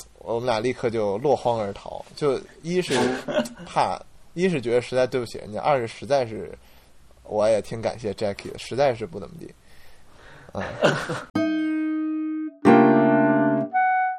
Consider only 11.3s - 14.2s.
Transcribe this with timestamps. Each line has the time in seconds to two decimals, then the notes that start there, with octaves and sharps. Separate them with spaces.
11.35 D#4
12.65 C#3 A3 A#3 D4 F4 G4 G5
13.74 F#5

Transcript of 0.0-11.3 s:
我们俩立刻就落荒而逃，就一是怕，一是觉得实在对不起人家，二是实在是 我也挺感谢 Jackie 的，实在是不怎么地，嗯，